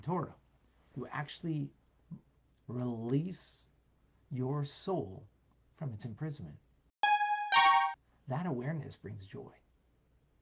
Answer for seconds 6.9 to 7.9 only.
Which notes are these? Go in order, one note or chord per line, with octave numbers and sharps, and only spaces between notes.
G#5
G5 A#5 C#6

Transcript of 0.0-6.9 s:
Torah, you actually release your soul from its imprisonment.